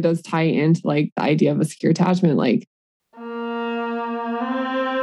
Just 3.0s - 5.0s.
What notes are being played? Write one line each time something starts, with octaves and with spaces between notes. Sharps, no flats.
A#3
C4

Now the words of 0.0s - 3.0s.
does tie into like the idea of a secure attachment. Like